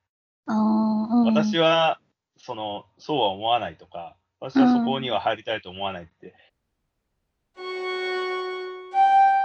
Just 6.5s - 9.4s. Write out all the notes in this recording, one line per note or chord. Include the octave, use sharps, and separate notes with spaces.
F#4 C#6
G5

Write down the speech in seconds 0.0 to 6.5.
あーうん、私は、その、そうは思わないとか、私はそこには入りたいと思わないって、